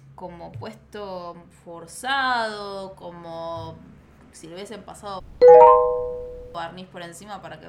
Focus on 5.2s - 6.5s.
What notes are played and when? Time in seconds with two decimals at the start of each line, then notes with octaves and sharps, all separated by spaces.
5.42 B4
5.48 G#5
5.54 D#5
5.61 A#5
5.67 C6